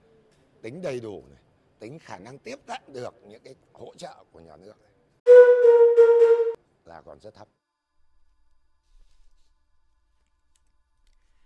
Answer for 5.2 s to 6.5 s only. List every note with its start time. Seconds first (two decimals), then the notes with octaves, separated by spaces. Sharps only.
5.27 B4
5.63 A#4
5.97 A#4
6.20 A#4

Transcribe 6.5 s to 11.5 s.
là còn rất thấp